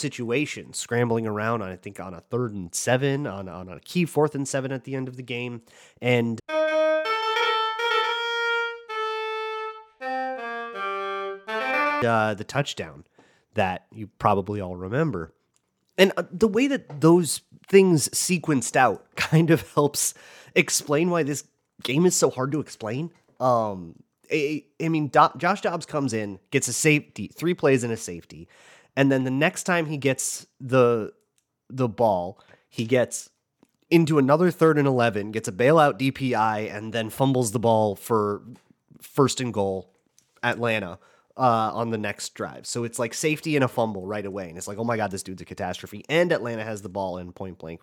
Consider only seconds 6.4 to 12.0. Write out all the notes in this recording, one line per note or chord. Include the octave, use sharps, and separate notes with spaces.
D#4
D#4
A4
A4
A#4
A4
A#4
A4
A#4
A4
C4
A#3
G3
A3
C4
D4
D4